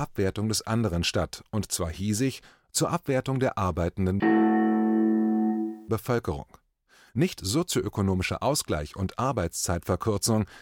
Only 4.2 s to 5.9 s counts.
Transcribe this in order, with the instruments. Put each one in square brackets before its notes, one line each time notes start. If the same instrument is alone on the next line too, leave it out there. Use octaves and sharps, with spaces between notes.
[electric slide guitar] A3 E4 F#4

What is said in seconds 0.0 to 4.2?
Abwertung des anderen statt, und zwar hiesig zur Abwertung der arbeitenden